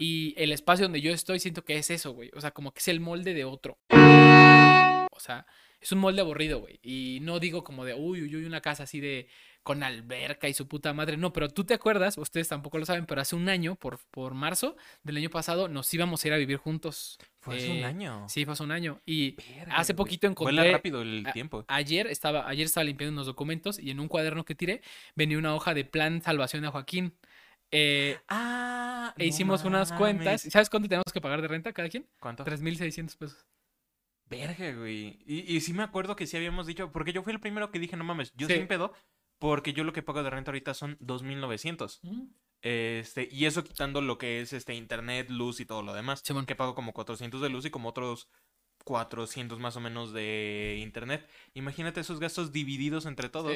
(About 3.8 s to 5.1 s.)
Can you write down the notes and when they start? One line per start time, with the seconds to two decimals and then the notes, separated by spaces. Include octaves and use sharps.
3.93 D3 A#3 F#4